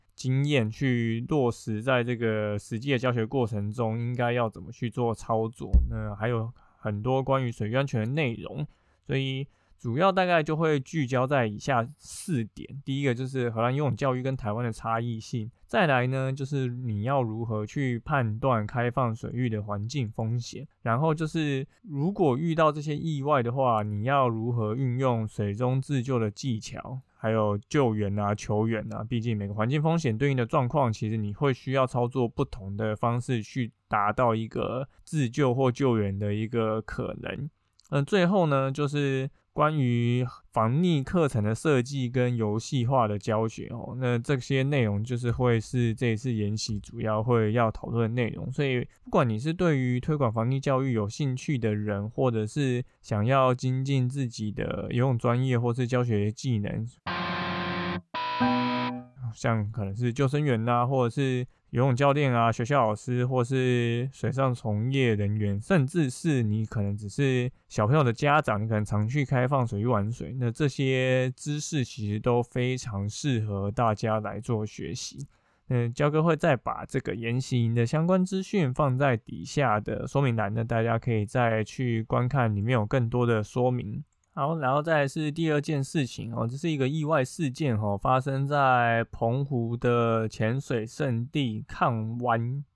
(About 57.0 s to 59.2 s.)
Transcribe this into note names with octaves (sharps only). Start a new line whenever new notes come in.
F#2 F3
D#4 B4
B2 G5